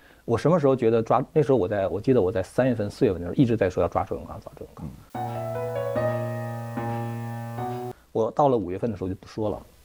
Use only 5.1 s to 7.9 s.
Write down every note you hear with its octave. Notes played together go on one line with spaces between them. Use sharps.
A#2 F#5
E5
B4
C#5
A#2 D#5
A#2
B2 F#5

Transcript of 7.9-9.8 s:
我到了五月份的时候就不说了。